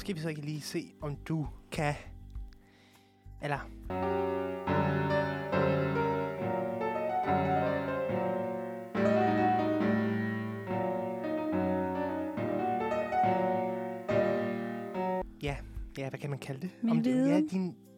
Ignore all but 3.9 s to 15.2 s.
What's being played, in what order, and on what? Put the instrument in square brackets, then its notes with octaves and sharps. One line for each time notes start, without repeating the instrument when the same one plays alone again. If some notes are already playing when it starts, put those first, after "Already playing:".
Already playing: [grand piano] F#2 F#3
G4
F#2 D3 G3
D5
F#2 D3 G3 C5
A#4
A#2 F#3
A4
D#5
F#5
F#2 D3 G3 F#5
F#5
D#5
C5
D5
C5
A#2 F#3
A2 G3
D#5
F#4
D#4
F#4
D#4
A2 G3
A#2 F#3
D#4
D#4
F#2 F#3
D4
D#4
A#2 G3 D#4
F#4
A4
D#5
D#5
F#5
A#2 F#3
A#2 G3 D#5
F#3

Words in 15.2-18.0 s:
ja, ja hvad kan man kalde det? Min om du, Ja, viden. din,